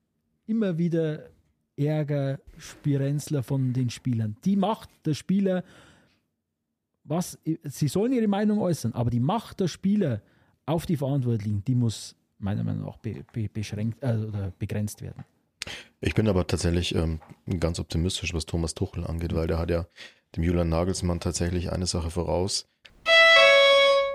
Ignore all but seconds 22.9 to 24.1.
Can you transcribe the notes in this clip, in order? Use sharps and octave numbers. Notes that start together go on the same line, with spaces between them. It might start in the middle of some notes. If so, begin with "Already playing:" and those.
E5
C#5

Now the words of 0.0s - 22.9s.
immer wieder Ärger, Spirenzler von den Spielern. Die Macht der Spieler, was, sie sollen ihre Meinung äußern, aber die Macht der Spieler auf die Verantwortlichen, die muss meiner Meinung nach be, be, beschränkt äh, oder begrenzt werden. Ich bin aber tatsächlich ähm, ganz optimistisch, was Thomas Tuchel angeht, weil der hat ja dem Julian Nagelsmann tatsächlich eine Sache voraus.